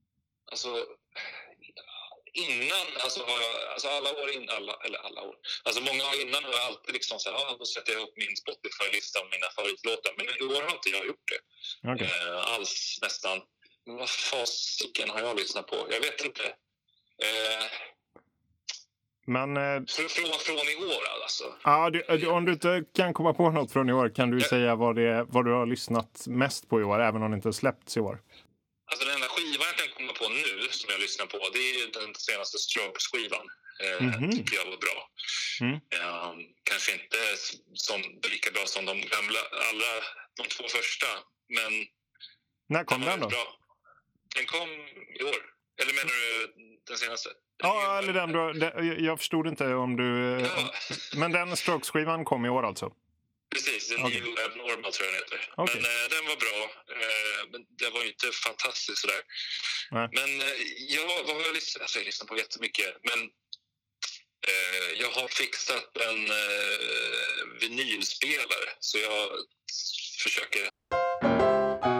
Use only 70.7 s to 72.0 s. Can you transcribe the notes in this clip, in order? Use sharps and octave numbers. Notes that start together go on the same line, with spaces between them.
C5 F5
E1 A#2 C#4 G5
C#2 G4 C5 E5
B2 F#5 G#5 D#6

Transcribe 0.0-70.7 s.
Alltså, innan, alltså, jag, alltså alla år innan, alla, eller alla år, alltså många år innan har jag alltid liksom så här, ja, då sätter jag upp min Spotify-lista av mina favoritlåtar. Men i år har inte jag gjort det. Okay. Eh, alls nästan. Men vad fasiken har jag lyssnat på? Jag vet inte. Eh, men, eh, från, från i år alltså? Ja, du, om du inte kan komma på något från i år kan du ja. säga vad, det, vad du har lyssnat mest på i år, även om det inte släppts i år? Alltså den enda skivan jag kan komma på nu som jag lyssnar på det är den senaste Strokes-skivan. Eh, mm -hmm. tycker jag var bra. Mm. Eh, kanske inte som, lika bra som de gamla, alla de två första, men... När kom den, den då? Bra. Den kom i år. Eller menar du den senaste? ja, eller den du, jag förstod inte om du... Ja. Men den Strokes-skivan kom i år alltså? Precis, The okay. New Abnormal tror jag den heter. Okay. Men eh, den var bra. Eh, men den var ju inte fantastisk sådär. Nej. Men eh, ja, vad har jag lyssnat alltså, Jag lyssnar på jättemycket. Men eh, jag har fixat en eh, vinylspelare. Så jag försöker